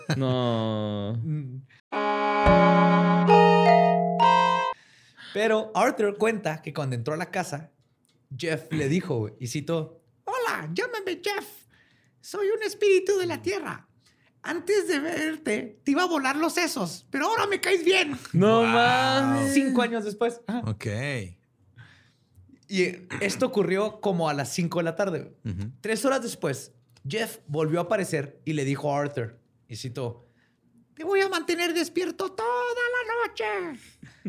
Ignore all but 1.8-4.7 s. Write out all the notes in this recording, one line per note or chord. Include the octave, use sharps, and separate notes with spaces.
G#3 C#4
F3 D5
G#4 A#4 D#5 G#5 A#5
E5 F5
C5 A#5 B5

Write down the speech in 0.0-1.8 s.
No.